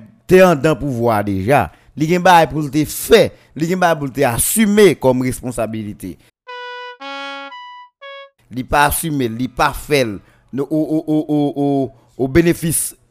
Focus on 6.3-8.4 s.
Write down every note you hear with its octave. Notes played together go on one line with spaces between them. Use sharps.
B4
C#4
B5
C#5